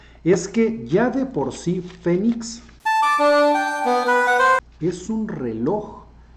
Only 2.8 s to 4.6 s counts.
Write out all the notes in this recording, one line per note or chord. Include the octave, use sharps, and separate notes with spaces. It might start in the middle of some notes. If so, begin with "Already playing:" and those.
A5
D6
D4
G5
B3
B4
F#5
C5